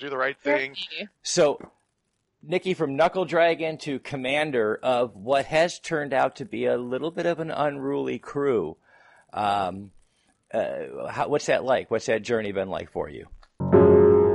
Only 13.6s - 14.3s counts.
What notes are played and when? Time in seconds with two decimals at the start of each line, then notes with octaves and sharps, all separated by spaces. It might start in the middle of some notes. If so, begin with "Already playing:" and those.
Already playing: F#1
13.73 F#2 F3 G#3